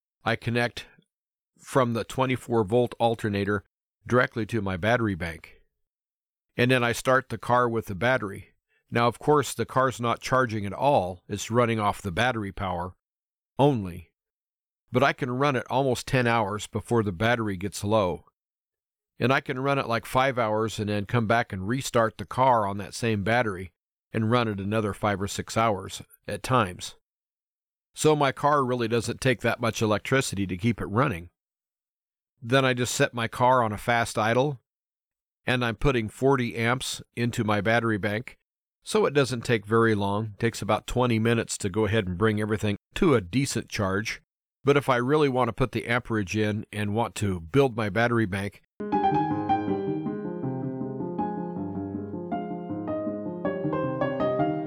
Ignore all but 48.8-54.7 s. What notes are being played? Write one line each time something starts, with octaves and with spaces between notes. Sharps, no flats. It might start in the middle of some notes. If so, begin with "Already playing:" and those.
Already playing: G#3
G3 G#5
G5
D#3 G#5
G#2
G#2 G5
G3
D#3
G#3
F3
C3
C3
G#3
F3
G#3 G#5
F3
G2
G2
G#3
F3
G#3 F5
F3
G#2
G#2 D#5
G#3
F3
G3 C#5
D#3
C5
C3
C3 C#5
G3 D#5
D#3 F5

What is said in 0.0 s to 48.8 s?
I connect from the 24 volt alternator directly to my battery bank. And then I start the car with the battery. Now, of course, the car's not charging at all, it's running off the battery power only. But I can run it almost 10 hours before the battery gets low. And I can run it like 5 hours and then come back and restart the car on that same battery and run it another five or six hours at times. So my car really doesn't take that much electricity to keep it running. Then I just set my car on a fast idle and I'm putting 40 amps into my battery bank. So it doesn't take very long. It takes about 20 minutes to go ahead and bring everything to a decent charge. But if I really want to put the amperage in and want to build my battery bank,